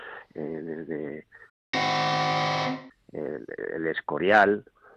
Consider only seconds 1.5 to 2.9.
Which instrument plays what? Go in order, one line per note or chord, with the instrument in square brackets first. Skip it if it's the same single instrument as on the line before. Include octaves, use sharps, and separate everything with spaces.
[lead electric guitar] C4 F#4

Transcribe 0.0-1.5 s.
desde